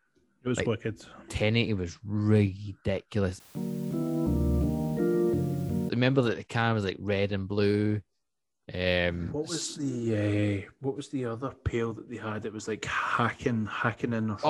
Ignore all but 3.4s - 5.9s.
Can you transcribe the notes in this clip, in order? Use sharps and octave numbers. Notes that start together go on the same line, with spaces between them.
D3 F#3 A#3
D#3 G3 B3 E4
D2 C3 F3 A#3 D4
D#3 G3 A#3
F3 A3 D4 F4 A#4
F#2 C#3 F3
D3 F#3 A#3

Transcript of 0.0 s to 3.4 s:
It was Like- wicked. 1080 was ridiculous.